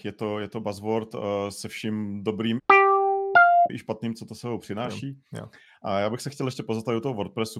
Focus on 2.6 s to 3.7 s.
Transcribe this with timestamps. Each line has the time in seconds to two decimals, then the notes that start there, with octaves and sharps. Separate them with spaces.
2.70 G4
3.35 F5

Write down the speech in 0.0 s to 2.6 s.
je to, je to buzzword uh, se vším dobrým